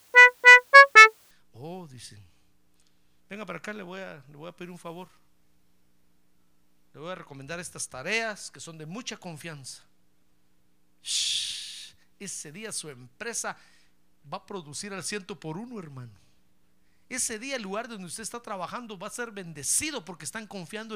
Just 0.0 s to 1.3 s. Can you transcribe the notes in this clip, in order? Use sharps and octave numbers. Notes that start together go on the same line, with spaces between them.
B4
B4
C#5
A4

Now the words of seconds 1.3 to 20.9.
Oh, dicen, venga para acá, a, le voy a pedir un favor. Le voy a recomendar estas tareas que son de mucha confianza. ese día su empresa va a producir al ciento por uno, hermano. Ese día el lugar donde usted está trabajando va a ser bendecido porque están confiando